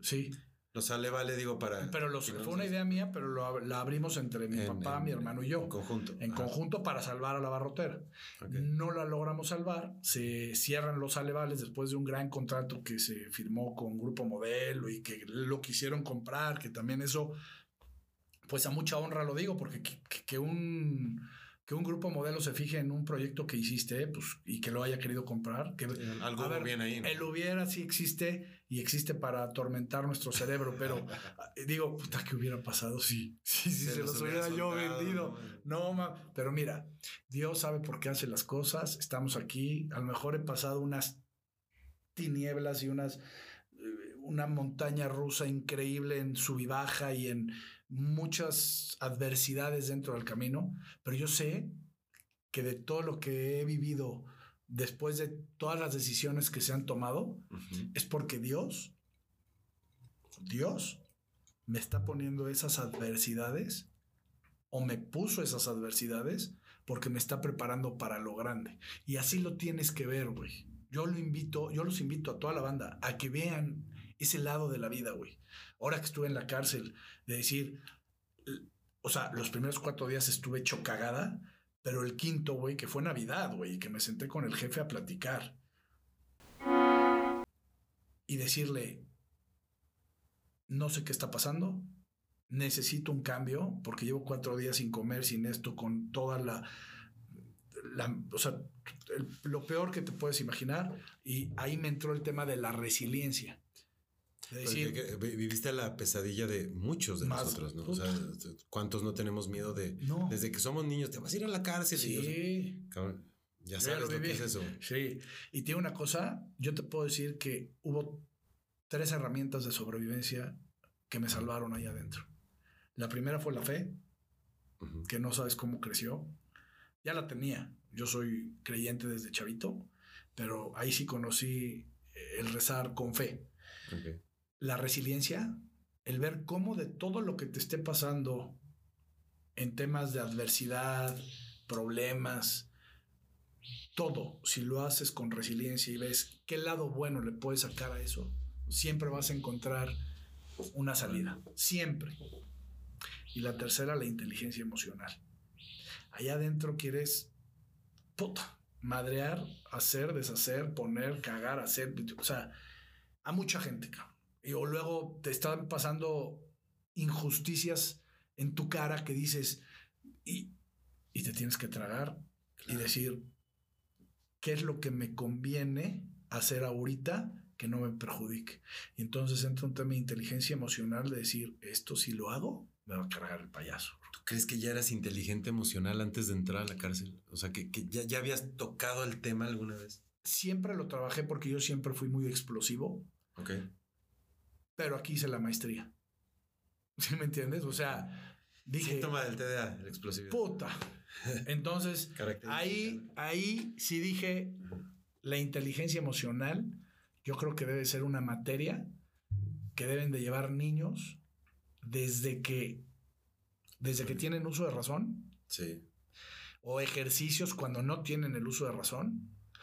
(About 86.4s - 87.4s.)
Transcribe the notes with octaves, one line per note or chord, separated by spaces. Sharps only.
B3 C#4 F4